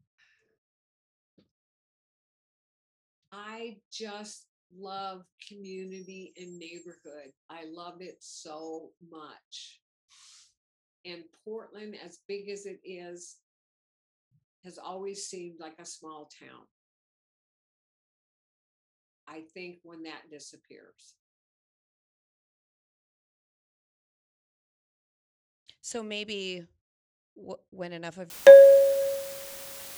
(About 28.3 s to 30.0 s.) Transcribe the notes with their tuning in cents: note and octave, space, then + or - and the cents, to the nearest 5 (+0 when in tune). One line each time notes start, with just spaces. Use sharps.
C#5 -10